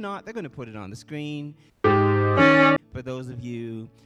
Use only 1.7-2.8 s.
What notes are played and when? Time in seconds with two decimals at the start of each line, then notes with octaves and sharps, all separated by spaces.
1.84 G#2 G4
2.37 D#3 C#4 D5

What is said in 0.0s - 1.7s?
not, they're going to put it on the screen